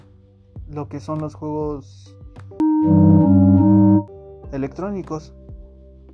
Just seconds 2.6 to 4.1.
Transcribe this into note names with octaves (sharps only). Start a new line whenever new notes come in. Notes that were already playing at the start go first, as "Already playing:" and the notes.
Already playing: D#4
G2 E3 G3
G2 G3 C#4
G#2 G3 D#4